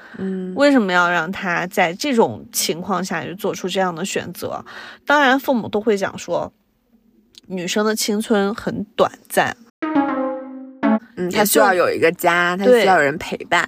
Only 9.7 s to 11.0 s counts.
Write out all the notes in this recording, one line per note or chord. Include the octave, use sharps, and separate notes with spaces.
D#4
C#4
C4
A3 C#4